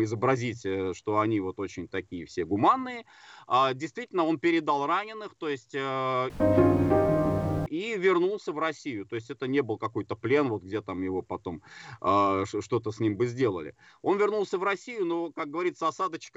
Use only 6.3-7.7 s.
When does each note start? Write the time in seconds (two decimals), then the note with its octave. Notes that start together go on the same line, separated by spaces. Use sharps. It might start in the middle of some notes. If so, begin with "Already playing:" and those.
6.40 G2 C4 D#4
6.57 D#3 C#4 F4
6.73 G2
6.90 D#3 D#4 G4
7.08 D#3
7.25 G2
7.41 D#3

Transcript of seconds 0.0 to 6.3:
изобразить, э, что они вот очень такие все гуманные, а, действительно он передал раненых, то есть э,